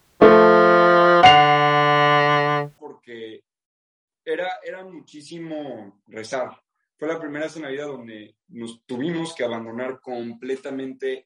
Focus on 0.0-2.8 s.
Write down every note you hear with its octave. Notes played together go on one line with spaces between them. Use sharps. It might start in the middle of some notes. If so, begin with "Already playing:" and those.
F3 A3
D3 F#5 C7 F7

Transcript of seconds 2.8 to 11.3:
porque era, era muchísimo rezar. Fue la primera vida donde nos tuvimos que abandonar completamente